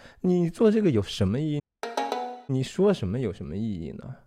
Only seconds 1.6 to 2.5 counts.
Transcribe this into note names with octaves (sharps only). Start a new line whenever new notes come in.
A#3
A#3 C#4
B3